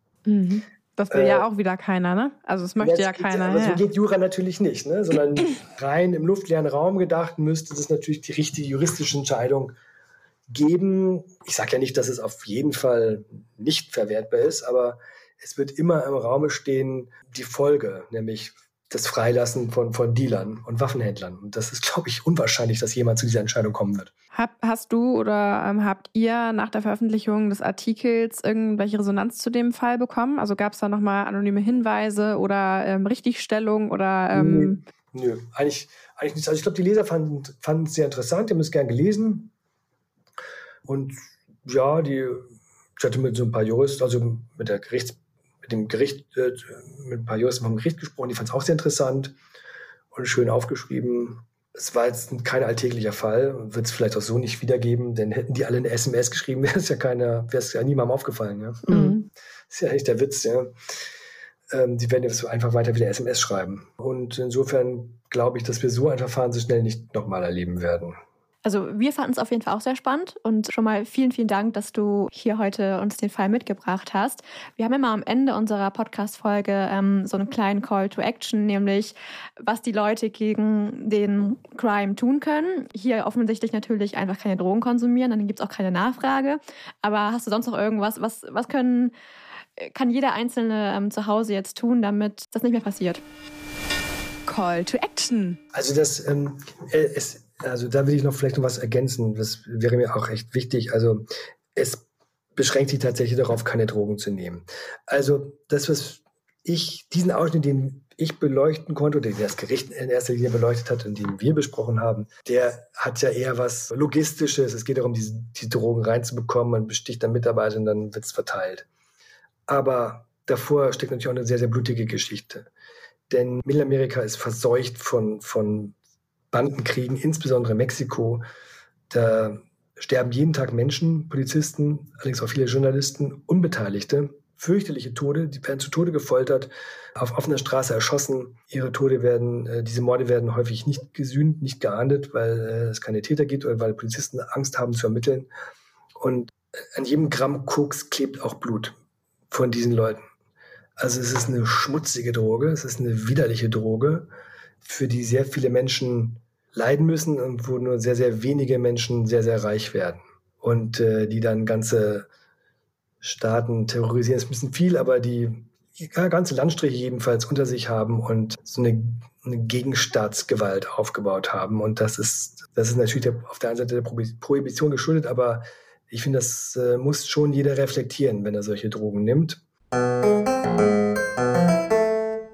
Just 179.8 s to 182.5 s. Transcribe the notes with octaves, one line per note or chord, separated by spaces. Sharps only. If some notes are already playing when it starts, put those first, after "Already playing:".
B2
G#3
C4
A#1
G#2
C5
B2
F3
E4
A3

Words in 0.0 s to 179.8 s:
Mhm. Das will äh, ja auch wieder keiner, ne? Also es möchte ja keiner. Aber so geht Jura natürlich nicht, ne? Sondern rein im luftleeren Raum gedacht müsste es natürlich die richtige juristische Entscheidung geben. Ich sage ja nicht, dass es auf jeden Fall nicht verwertbar ist, aber es wird immer im Raume stehen die Folge, nämlich das Freilassen von, von Dealern und Waffenhändlern. Und das ist, glaube ich, unwahrscheinlich, dass jemand zu dieser Entscheidung kommen wird. Hab, hast du oder ähm, habt ihr nach der Veröffentlichung des Artikels irgendwelche Resonanz zu dem Fall bekommen? Also gab es da nochmal anonyme Hinweise oder ähm, Richtigstellung oder ähm Nö, Nö, eigentlich, eigentlich nicht. Also ich glaube, die Leser fanden, fanden es sehr interessant, die haben es gern gelesen. Und ja, die, ich hatte mit so ein paar Juristen, also mit der Gerichts mit dem Gericht, äh, mit ein paar Juristen vom Gericht gesprochen, die fanden es auch sehr interessant und schön aufgeschrieben. Es war jetzt kein alltäglicher Fall, wird es vielleicht auch so nicht wiedergeben, denn hätten die alle eine SMS geschrieben, wäre es ja keiner, wäre es ja niemandem aufgefallen. Ja? Mhm. Das ist ja eigentlich der Witz, ja. Ähm, die werden jetzt einfach weiter wieder SMS schreiben. Und insofern glaube ich, dass wir so ein Verfahren so schnell nicht nochmal erleben werden. Also wir fanden es auf jeden Fall auch sehr spannend und schon mal vielen, vielen Dank, dass du hier heute uns den Fall mitgebracht hast. Wir haben immer am Ende unserer Podcast-Folge ähm, so einen kleinen Call to Action, nämlich was die Leute gegen den Crime tun können. Hier offensichtlich natürlich einfach keine Drogen konsumieren, dann gibt es auch keine Nachfrage. Aber hast du sonst noch irgendwas? Was, was können, kann jeder Einzelne ähm, zu Hause jetzt tun, damit das nicht mehr passiert? Call to Action. Also das, ähm, äh, es also da will ich noch vielleicht noch was ergänzen. Das wäre mir auch echt wichtig. Also es beschränkt sich tatsächlich darauf, keine Drogen zu nehmen. Also das, was ich, diesen Ausschnitt, den ich beleuchten konnte, oder den das Gericht in erster Linie beleuchtet hat und den wir besprochen haben, der hat ja eher was Logistisches. Es geht darum, diese, die Drogen reinzubekommen. Man besticht dann Mitarbeiter und dann wird es verteilt. Aber davor steckt natürlich auch eine sehr, sehr blutige Geschichte. Denn Mittelamerika ist verseucht von, von Bandenkriegen, insbesondere Mexiko. Da sterben jeden Tag Menschen, Polizisten, allerdings auch viele Journalisten, Unbeteiligte. Fürchterliche Tode, die werden zu Tode gefoltert, auf offener Straße erschossen. Ihre Tode werden, äh, diese Morde werden häufig nicht gesühnt, nicht geahndet, weil äh, es keine Täter gibt oder weil Polizisten Angst haben zu ermitteln. Und an jedem Gramm Koks klebt auch Blut von diesen Leuten. Also es ist eine schmutzige Droge, es ist eine widerliche Droge, für die sehr viele Menschen leiden müssen und wo nur sehr, sehr wenige Menschen sehr, sehr reich werden. Und äh, die dann ganze Staaten terrorisieren. Es bisschen viel, aber die ja, ganze Landstriche jedenfalls unter sich haben und so eine, eine Gegenstaatsgewalt aufgebaut haben. Und das ist, das ist natürlich der, auf der einen Seite der Prohibition geschuldet, aber ich finde, das äh, muss schon jeder reflektieren, wenn er solche Drogen nimmt